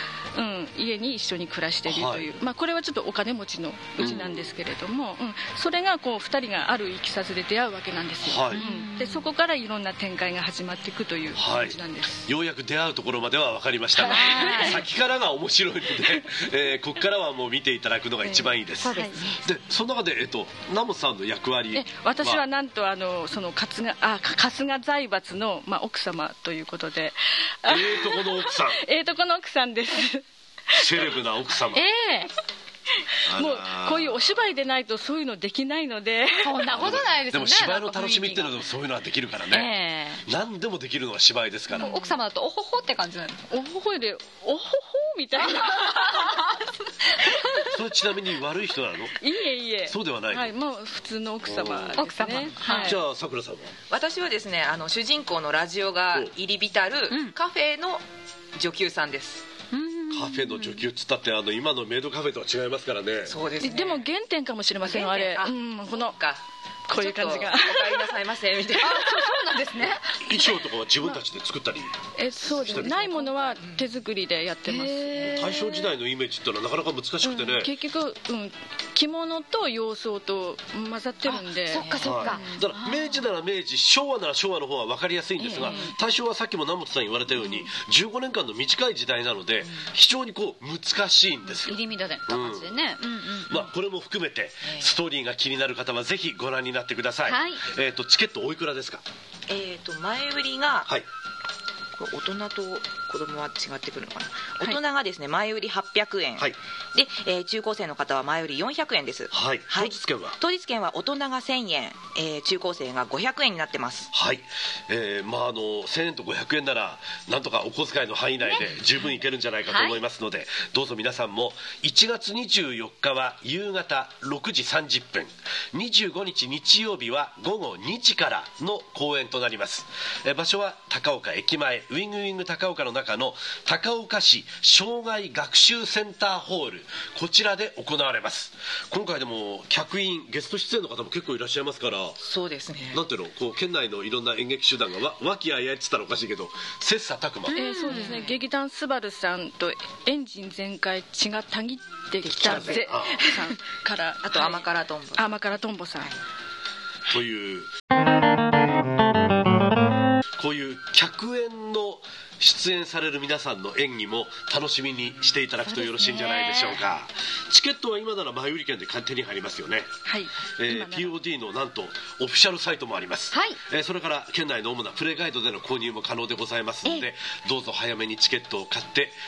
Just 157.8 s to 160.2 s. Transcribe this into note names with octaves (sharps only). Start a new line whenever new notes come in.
D#3 C4
C4 D#4
A#3 D4
A#3
D3 A#3 D4
C4 D#4
C3
A3
G2 A3
G3
A2 F#3
G3
A3
A2 A#3
C4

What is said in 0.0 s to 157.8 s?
うん、家に一緒に暮らしているという、はい。まあ、これはちょっとお金持ちのうちなんですけれども、うん。それがこう2人があるいきさつで出会うわけなんですよ、はい。うん。でそこからいろんな展開が始まっていくというはい。感じなんです、ようやく出会うところまでは分かりましたが、先からが面白いので、えーここからはもう見ていただくのが一番いいです、そうですね。でその中で、えっと、ナモさんの役割え私はなんとあのその春日あ春日財閥の、まあ、奥様ということで。ええとこの奥さん。ええとこの奥さんです。セレブな奥様。ええ。あらもうこういうお芝居でないとそういうのできないので。そんなことないですよね。でも芝居の楽しみっていうのはそういうのはできるからね、ええ。何でもできるのが芝居ですから、奥様だとおほほって感じなんです。おほほいでおほほみたいなそれちなみに悪い人なの？いえいえ。そうではないはいもう普通の奥様ですね。奥様。はい。じゃあさくらさんは？私はですねあの主人公のラジオが入り浸るうん。カフェの女給さんです、カフェの女給っつったってあの今のメイドカフェとは違いますからね。そうですね。ででも原点かもしれませんよあれ。原うんこのか。こういう感じが。お帰りなさいませみたいな。そうなんですね。衣装とかは自分たちで作ったりえそうですないものは手作りでやってます。大正時代のイメージってのはなかなか難しくてね、うん。結局、うん、着物と洋装と混ざってるんで。そっかそっか。はい。だから明治なら明治昭和なら昭和の方は分かりやすいんですが、大正はさっきも南本さん言われたように、15年間の短い時代なので、非常にこう難しいんですよ。入り乱れた感じでね。うんうん。まあ、これも含めてストーリーが気になる方はぜひご覧になってください、はい。えー、とチケットおいくらですか？えーと前売りが、はい。これ大人と子供は違ってくるのかな、大人がですね前売り800円、はい。で、えー中高生の方は前売り400円です。はい。当日券は？当日券は大人が1000円、えー中高生が500円になってます。はい、えーまああの1000円と500円なら なんとかお小遣いの範囲内で十分いけるんじゃないかと思いますので、どうぞ皆さんも 1月24日は夕方6時30分。25日日曜日は午後2時からの公演となります、えー場所は高岡駅前ウィングウィング高岡の中の高岡市障害学習センターホールこちらで行われます。今回でも客員ゲスト出演の方も結構いらっしゃいますからそうですね。なんていうのこう県内のいろんな演劇集団がわ和気あいあいって言ったらおかしいけど切磋琢磨、えーそうですね。劇団スバルさんとエンジン全開血がたぎってきたぜ。あさんからあと甘辛トンボ、甘辛とんぼさんという